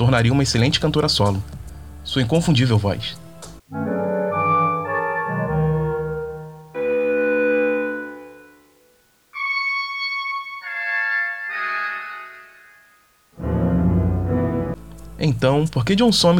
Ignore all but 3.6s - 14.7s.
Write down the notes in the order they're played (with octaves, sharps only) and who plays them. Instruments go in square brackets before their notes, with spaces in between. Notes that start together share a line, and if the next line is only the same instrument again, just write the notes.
[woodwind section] G2 D#3 A3 C4 C#4
F#3 G#4 A4 B4 D5
G2 D#3 E3 D6
G#4 A#4 C#5 A5
B2 D#3 F#3 G#3
C#2 D#3
[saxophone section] D2 B4
[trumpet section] C#6
C#5 F5 A5
G#3 A3 F#4 G#4 D#6
[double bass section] D#2 A2 C3 E3 F3
B1 F#2
F1 B2 E3 B3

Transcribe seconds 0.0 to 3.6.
tornaria uma excelente cantora solo, sua inconfundível voz.